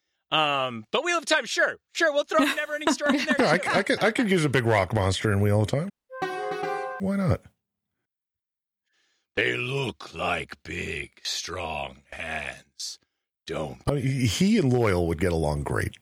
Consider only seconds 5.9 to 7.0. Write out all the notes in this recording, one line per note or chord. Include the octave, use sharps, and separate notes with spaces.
C5
F#4
G#4
F#4
G4 C5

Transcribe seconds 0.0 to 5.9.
Um, but Wheel of Time, sure, sure, we'll throw a Never Ending Story in there. Yeah. I, I could I could use a big rock monster in Wheel of Time.